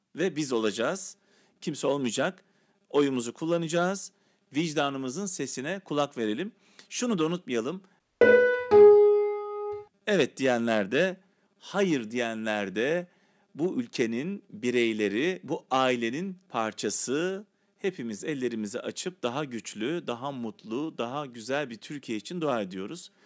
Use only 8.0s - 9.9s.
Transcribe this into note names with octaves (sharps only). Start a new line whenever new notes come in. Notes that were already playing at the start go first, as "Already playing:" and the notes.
B4
G#4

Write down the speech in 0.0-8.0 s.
ve biz olacağız. Kimse olmayacak. Oyumuzu kullanacağız. Vicdanımızın sesine kulak verelim. Şunu da unutmayalım.